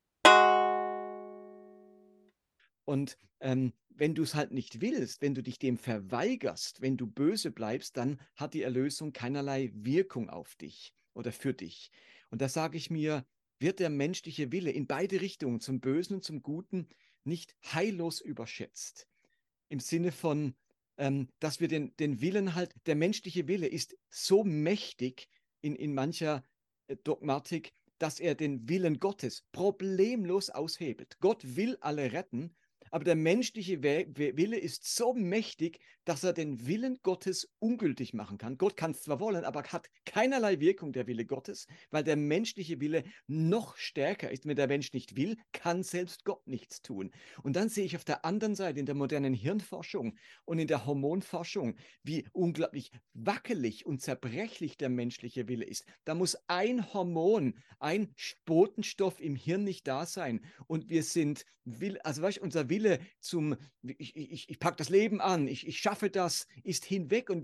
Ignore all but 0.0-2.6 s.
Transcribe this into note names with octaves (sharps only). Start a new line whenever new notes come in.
G#3 F#4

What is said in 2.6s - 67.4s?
Und ähm, wenn du es halt nicht willst, wenn du dich dem verweigerst, wenn du böse bleibst, dann hat die Erlösung keinerlei Wirkung auf dich oder für dich. Und da sage ich mir, wird der menschliche Wille in beide Richtungen, zum Bösen und zum Guten, nicht heillos überschätzt. Im Sinne von, ähm, dass wir den, den Willen halt, der menschliche Wille ist so mächtig in, in mancher äh, Dogmatik, dass er den Willen Gottes problemlos aushebelt. Gott will alle retten, aber der menschliche Wille ist so mächtig, dass er den Willen Gottes ungültig machen kann. Gott kann zwar wollen, aber hat keinerlei Wirkung der Wille Gottes, weil der menschliche Wille noch stärker ist. Wenn der Mensch nicht will, kann selbst Gott nichts tun. Und dann sehe ich auf der anderen Seite in der modernen Hirnforschung und in der Hormonforschung, wie unglaublich wackelig und zerbrechlich der menschliche Wille ist. Da muss ein Hormon, ein Botenstoff im Hirn nicht da sein. Und wir sind, also weißt, unser Wille zum, ich, ich, ich packe das Leben an, ich, ich schaffe das, ist hinweg und